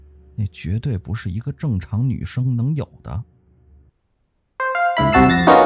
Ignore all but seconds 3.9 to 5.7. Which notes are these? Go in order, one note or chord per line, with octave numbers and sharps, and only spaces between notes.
C5
F5
C#2 G#2 E4 B5
C2 C3 F#4 A5 E6 C7
F2 A6 A#6
A#3 B3 C#4 D#4 F4 F#4